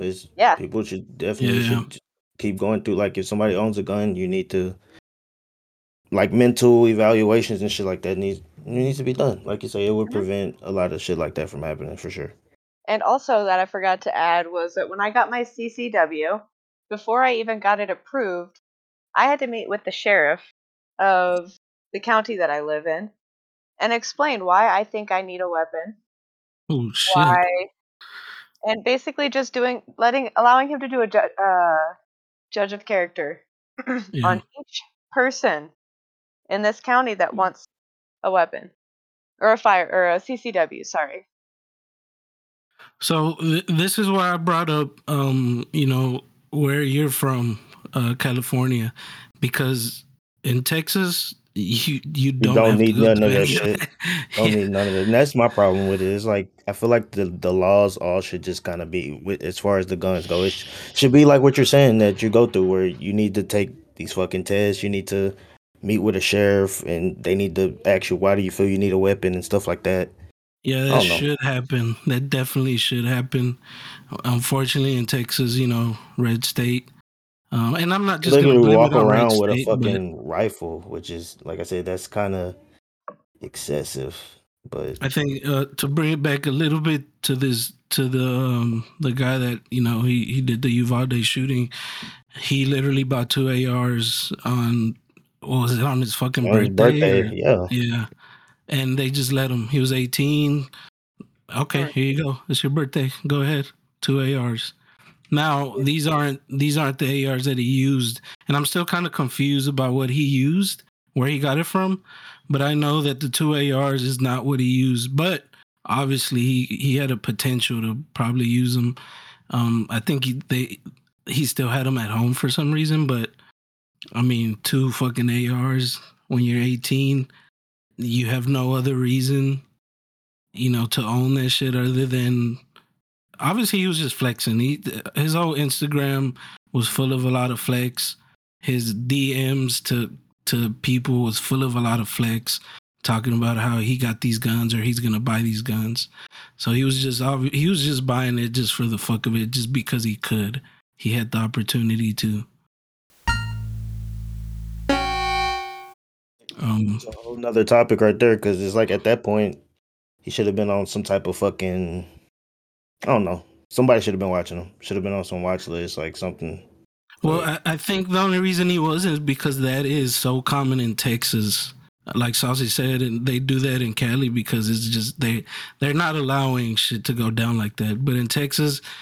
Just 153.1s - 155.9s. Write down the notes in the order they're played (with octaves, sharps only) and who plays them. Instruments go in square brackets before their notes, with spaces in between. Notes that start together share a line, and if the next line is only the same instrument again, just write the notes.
[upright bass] A1 [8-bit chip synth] A#5 F6
[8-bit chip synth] C#4 [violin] F#4 G5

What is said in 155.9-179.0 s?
Um, It's a whole nother topic right there because it's like at that point he should have been on some type of fucking I don't know. Somebody should have been watching him. Should have been on some watch list, like something. well, I, I think the only reason he wasn't is because that is so common in Texas. Like Saucy said, and they do that in Cali because it's just they they're not allowing shit to go down like that. But in Texas,